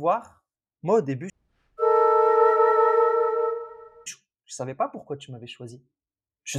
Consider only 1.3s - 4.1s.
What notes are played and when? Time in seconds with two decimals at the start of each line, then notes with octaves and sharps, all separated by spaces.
1.79 A4 A#4 D#5 E6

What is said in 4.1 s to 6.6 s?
je, je savais pas pourquoi tu m'avais choisi. Je